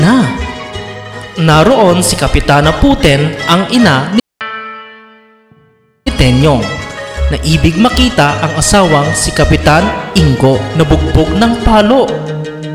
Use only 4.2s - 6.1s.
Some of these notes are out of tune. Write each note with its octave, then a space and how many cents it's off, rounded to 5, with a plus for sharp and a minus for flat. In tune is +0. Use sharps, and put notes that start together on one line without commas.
A3 +0 D5 +0